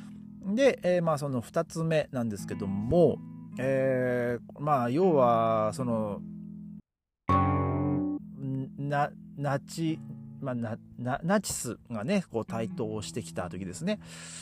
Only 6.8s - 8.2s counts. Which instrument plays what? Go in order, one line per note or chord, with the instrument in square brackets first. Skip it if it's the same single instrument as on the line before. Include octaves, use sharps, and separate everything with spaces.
[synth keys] F#2 [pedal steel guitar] C#3 [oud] C4 D4 [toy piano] C#6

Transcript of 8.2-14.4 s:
な、ナチ、まあ、な、ナチスがね、こう台頭してきた時ですね。